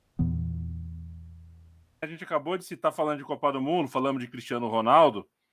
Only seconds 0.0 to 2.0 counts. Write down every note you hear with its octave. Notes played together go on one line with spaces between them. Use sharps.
E2 A#2 E3 B3